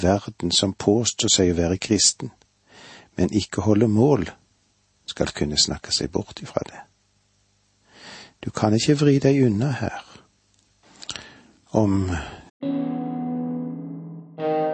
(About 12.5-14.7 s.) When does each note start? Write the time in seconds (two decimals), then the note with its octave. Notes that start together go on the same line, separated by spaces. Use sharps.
12.63 D3 E3 G#3 B3 C#4
14.39 A2 C3 D#3 E3 C4 A#4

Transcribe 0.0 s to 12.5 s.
verden som påstår seg å være kristen, men ikke holder mål, skal kunne snakke seg bort ifra det. Du kan ikke vri deg unna her. Om